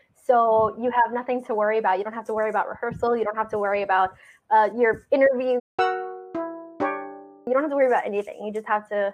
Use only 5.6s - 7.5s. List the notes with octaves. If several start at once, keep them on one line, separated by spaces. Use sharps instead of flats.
F#4 A#4 F#5 E6
E4
D4 G4 C#5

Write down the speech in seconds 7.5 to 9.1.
You don't have to worry about anything. You just have to